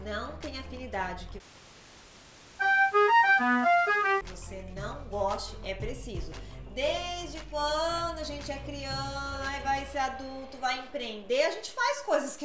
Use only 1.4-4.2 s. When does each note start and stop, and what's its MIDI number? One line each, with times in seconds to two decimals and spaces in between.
2.61 2.86 79
2.94 3.06 68
3.09 3.20 82
3.24 3.39 79
3.39 3.58 59
3.63 3.86 77
3.87 3.97 68
4.03 4.16 67